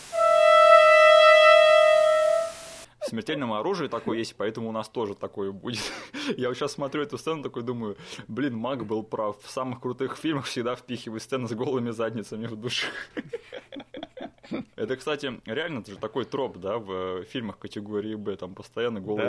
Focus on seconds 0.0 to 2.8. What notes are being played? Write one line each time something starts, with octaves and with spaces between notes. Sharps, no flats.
D#5 E5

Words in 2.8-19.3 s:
в смертельном оружии такое есть, поэтому у нас тоже такое будет. Я сейчас смотрю эту сцену, такой думаю, блин, Мак был прав. В самых крутых фильмах всегда впихивают сцены с голыми задницами в душах. Это, кстати, реально это же такой троп, да, в фильмах категории Б, там постоянно голые